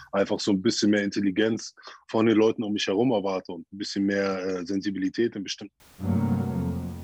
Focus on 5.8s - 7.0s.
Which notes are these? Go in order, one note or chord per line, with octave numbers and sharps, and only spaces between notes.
G2 C3 F#3 A3 A#3
F2